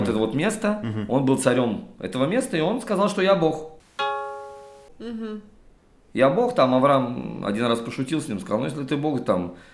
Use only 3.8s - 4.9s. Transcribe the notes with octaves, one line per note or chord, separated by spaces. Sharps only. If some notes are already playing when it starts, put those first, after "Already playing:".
G#4 C#5 G#5 C#6 F6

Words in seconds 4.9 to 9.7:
Мгм. Я бог, там Авраам один раз пошутил с ним, сказал, ну если ты бог, там,